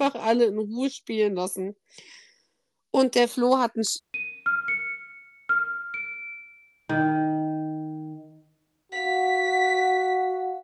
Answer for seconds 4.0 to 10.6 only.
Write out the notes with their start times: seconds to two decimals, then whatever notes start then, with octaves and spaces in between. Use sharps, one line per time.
4.14 D#7
4.46 F6
4.68 C#7
5.49 F6
5.94 D7
6.89 D#3
8.92 F#4 F5 F#5 B6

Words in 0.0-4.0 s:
einfach alle in Ruhe spielen lassen. Und der Flo hat einen,